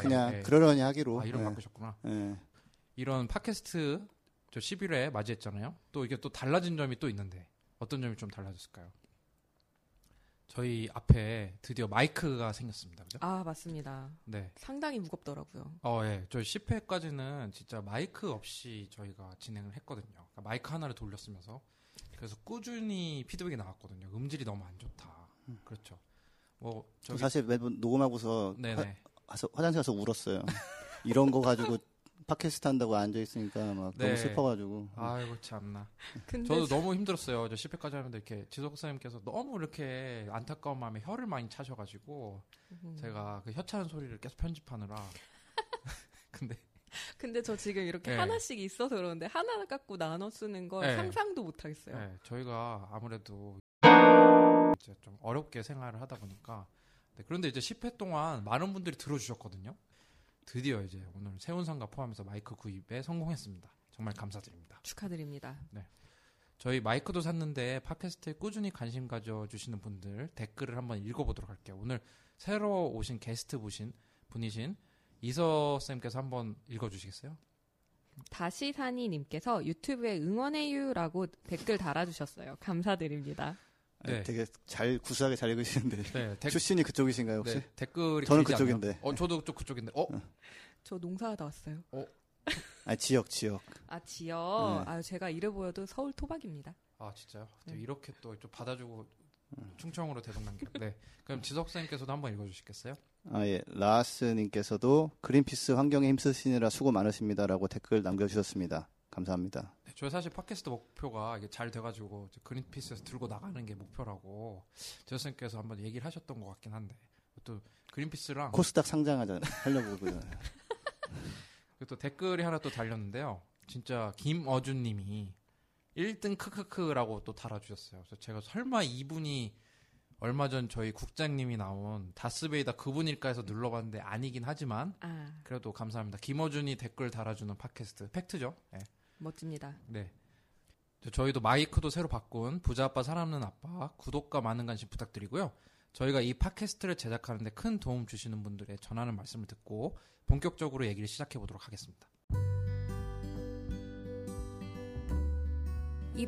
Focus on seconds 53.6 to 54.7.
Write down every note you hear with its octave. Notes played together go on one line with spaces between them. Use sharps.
F3 A#3 B3 D4 D#4 F#4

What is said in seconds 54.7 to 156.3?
이제 좀 어렵게 생활을 하다 보니까. 네, 그런데 이제 10회 동안 많은 분들이 들어주셨거든요. 드디어 이제 오늘 세운상가 포함해서 마이크 구입에 성공했습니다. 정말 감사드립니다. 축하드립니다. 저희 마이크도 샀는데 팟캐스트에 꾸준히 관심 가져주시는 분들 댓글을 한번 읽어보도록 할게요. 오늘 새로 오신 게스트 보신 분이신 이서 쌤께서 한번 읽어주시겠어요? 다시 사니님께서 유튜브에 응원해요라고 댓글 달아주셨어요. 감사드립니다. 네. 되게 잘 구수하게 잘 읽으시는데 네, 댓, 출신이 그쪽이신가요 혹시? 네, 댓글이 저는 않나요? 그쪽인데. 어, 저도 쪽 그쪽인데. 어? 저 농사하다 왔어요. 아 지역 지역. 아, 지역. 네. 아, 제가 이래 보여도 서울 토박입니다. 아 진짜요? 네. 이렇게 또좀 받아주고 충청으로 대동남기. 네. 그럼 지석 쌤께서도 한번 읽어주시겠어요? 아, 예. 라스님께서도 그린피스 환경에 힘쓰시느라 수고 많으십니다라고 댓글 남겨주셨습니다. 감사합니다. 네, 저희 사실 팟캐스트 목표가 이게 잘 돼가지고 그린피스에서 들고 나가는 게 목표라고 지석 쌤께서 한번 얘기를 하셨던 것 같긴 한데 또 그린피스랑 코스닥 상장하자 하려고 그러잖아요. 또 댓글이 하나 또 달렸는데요. 진짜 김어준님이 1등 크크크라고 또 달아주셨어요. 그래서 제가 설마 이분이 얼마 전 저희 국장님이 나온 다스베이다 그분일까 해서 눌러봤는데 아니긴 하지만 아, 그래도 감사합니다. 김어준이 댓글 달아주는 팟캐스트 팩트죠. 네. 멋집니다. 네. 저- 저희도 마이크도 새로 바꾼 부자 아빠 사람는 아빠 구독과 많은 관심 부탁드리고요. 저희가 이 팟캐스트를 제작하는데 큰 도움 주시는 분들의 전하는 말씀을 듣고 본격적으로 얘기를 시작해 보도록 하겠습니다. 이